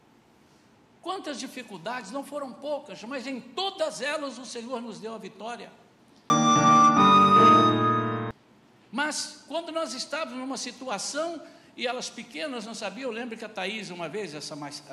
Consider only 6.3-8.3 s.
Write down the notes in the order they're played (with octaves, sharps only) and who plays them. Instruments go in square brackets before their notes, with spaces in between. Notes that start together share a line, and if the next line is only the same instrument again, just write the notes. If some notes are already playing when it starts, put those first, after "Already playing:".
Already playing: [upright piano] D#3 A#3 D4 [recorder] D6
[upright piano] D#3 A#3 D4
[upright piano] G2 D3 G3 [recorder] D#6
[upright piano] A#2 A3 D#4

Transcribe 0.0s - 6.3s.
Quantas dificuldades, não foram poucas, mas em todas elas o Senhor nos deu a vitória.